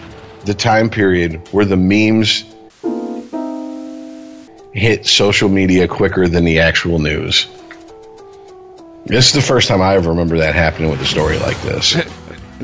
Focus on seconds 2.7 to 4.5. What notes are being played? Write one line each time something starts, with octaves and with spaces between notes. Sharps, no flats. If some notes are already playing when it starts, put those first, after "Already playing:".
A#3 B3 C#4 D#4 F4 A4
C4 D#4 E5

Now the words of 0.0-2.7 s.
the time period where the memes